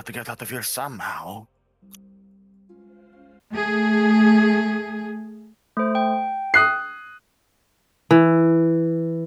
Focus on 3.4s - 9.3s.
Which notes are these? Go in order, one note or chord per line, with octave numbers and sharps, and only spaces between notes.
A3 G#4
A3 C5
G5
D#6 F#6 C7
E3